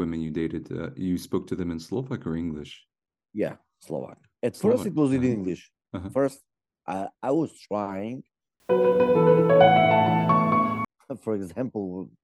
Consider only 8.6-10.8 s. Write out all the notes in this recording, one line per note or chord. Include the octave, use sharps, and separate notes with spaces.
F#3 B4
B4
E2
B4
E3 A4
B4
E3 A4
C#5
A2 F#5
E5
A2
A5
E3 A5
A2 C#6
E2 C#6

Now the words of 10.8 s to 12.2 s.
For example,